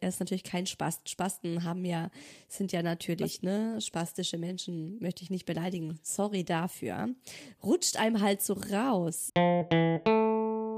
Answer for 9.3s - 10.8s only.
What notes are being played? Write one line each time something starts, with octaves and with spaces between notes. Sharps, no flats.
F3
E3
A3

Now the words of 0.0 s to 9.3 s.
Er ist natürlich kein Spast. Spasten haben ja, sind ja natürlich, ne, spastische Menschen möchte ich nicht beleidigen. Sorry dafür. Rutscht einem halt so raus.